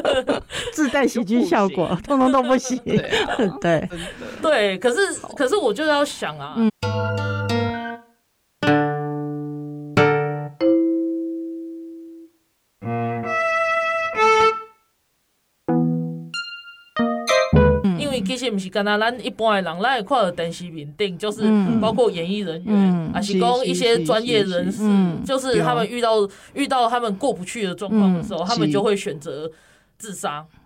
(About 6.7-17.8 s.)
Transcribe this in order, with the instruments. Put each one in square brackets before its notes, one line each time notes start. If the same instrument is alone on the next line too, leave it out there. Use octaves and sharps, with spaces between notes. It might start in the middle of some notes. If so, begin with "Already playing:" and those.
[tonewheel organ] G#2 B4 F6 [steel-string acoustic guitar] A3
[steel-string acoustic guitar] D4
A#3
[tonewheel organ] F#6 G6
[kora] D3 D4
D3 A4 A#4 D5
[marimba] E4 C5
[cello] A#2
E5
A4
[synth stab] E3 B3
F6
A#3 D#5
C5 D#5 E5 D6 D#6 C7
D#2 D3 G#3 B4